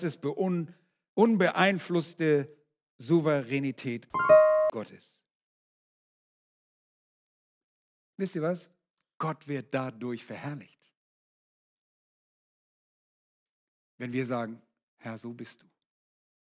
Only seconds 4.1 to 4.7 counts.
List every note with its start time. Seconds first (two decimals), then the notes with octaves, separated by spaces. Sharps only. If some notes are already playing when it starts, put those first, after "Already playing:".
4.14 C6
4.19 F6
4.24 C#6
4.29 D#5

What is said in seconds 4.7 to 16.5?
Gottes. Wisst ihr was? Gott wird dadurch verherrlicht. Wenn wir sagen, Herr, so bist du.